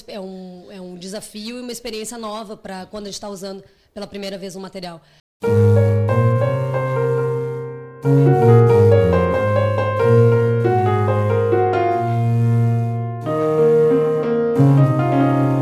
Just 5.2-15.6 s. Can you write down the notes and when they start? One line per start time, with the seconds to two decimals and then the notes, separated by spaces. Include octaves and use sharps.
5.44 G#2 A#4
5.76 C#5
6.09 A#2 C5
6.41 C3 C#5
6.74 C5
6.96 A#4
7.18 A#4
8.04 C#3 A#4
8.26 F#4
8.36 A#2
8.42 A#4
8.48 G#4
8.70 G#2 A#4
8.91 C#5
9.02 F2
9.13 C5
9.34 G#2 C5
9.56 C#5
9.78 C5
9.99 A#2 A#4
10.32 A#4
10.65 G#2 F#4
10.86 G#4
11.08 C5
11.30 A#4
11.52 F#4
11.73 F4
11.95 A#2
13.26 D#3 D#4
13.58 A#3
13.90 C4
14.23 A#3
14.56 C#3 C4
14.77 D#4
14.89 C3
14.99 F4
15.12 C#4
15.20 D#4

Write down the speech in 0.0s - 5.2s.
é, um, é um desafio e uma experiência nova para quando a gente está usando pela primeira vez um material.